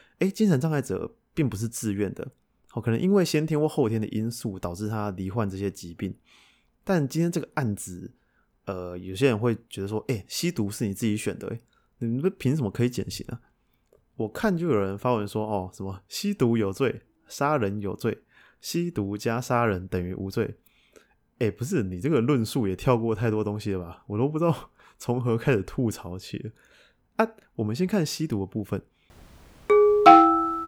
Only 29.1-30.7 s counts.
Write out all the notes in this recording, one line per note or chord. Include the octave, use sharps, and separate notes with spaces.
G#4
E4 F5 G5 E6